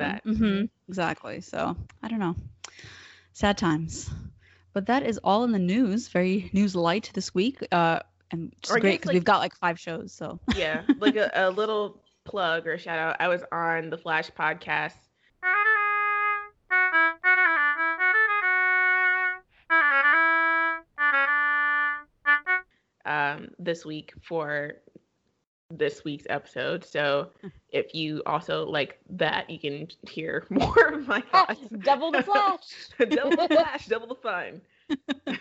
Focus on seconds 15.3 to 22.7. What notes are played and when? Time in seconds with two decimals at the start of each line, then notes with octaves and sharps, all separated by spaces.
15.44 F#4
15.54 G#4
15.65 A4
15.75 G#4
16.71 F#4
16.93 E4
17.25 F#4
17.36 F#4
17.46 E4
17.56 D4
17.78 E4
17.99 F#4
18.14 A4
18.28 G#4
18.42 F#4
19.71 E4
19.81 D4
19.91 C#4
20.03 D4
20.13 E4
20.99 D4
21.13 C#4
21.27 D4
22.27 D4
22.48 F#4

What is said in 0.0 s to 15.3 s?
that. hmm exactly. So I don't know, sad times. But that is all in the news. Very news light this week. Uh, and it's great because like- we've got like five shows. So yeah, like a, a little plug or shout out. I was on the Flash podcast